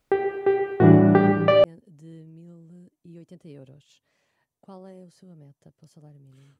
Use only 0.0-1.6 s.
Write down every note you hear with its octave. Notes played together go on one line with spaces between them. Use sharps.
G4
G4
A2 E3 G3 D4 F#4
G4
D5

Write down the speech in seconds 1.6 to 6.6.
de 1.080 euros. Qual é a sua meta para o salário mínimo?